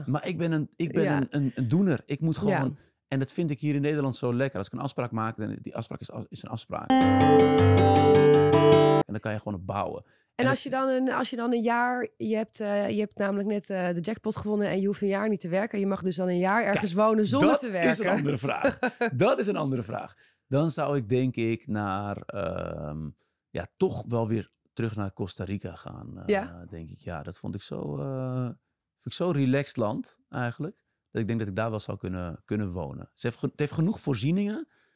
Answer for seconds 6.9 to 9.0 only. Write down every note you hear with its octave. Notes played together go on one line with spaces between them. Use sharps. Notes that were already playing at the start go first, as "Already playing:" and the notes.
Already playing: C4
G2
D3
D3
G2
G3
D3
D3
G2
D3 E4
G3